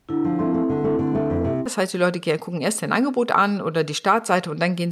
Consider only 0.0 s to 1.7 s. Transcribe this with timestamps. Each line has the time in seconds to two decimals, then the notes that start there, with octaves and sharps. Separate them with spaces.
0.09 D3 E4
0.25 F3
0.39 A3 C4
0.54 A3
0.70 D3
0.84 A3
0.99 D3
1.15 A3
1.30 F2
1.44 C3